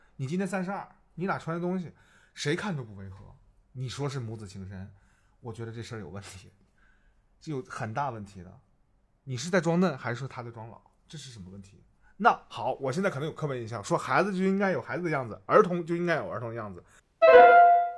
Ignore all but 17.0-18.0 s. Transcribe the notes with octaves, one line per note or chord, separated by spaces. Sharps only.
E5
C5
B4
F5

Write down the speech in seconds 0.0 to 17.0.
你今年三十二，你俩穿的东西，谁看都不违和。你说是母子情深，我觉得这事儿有问题，是有很大问题的。你是在装嫩，还是说他在装老？这是什么问题？那好，我现在可能有刻板印象，说孩子就应该有孩子的样子，儿童就应该有儿童的样子，